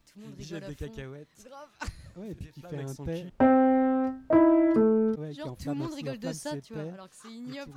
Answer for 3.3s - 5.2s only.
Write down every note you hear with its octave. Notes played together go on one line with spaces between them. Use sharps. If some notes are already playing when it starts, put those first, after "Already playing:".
C4
D#4 E4
A3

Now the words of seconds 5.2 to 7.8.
Ouais, Genre tout le monde rigole de ça, tu vois, alors que c'est ignoble Tout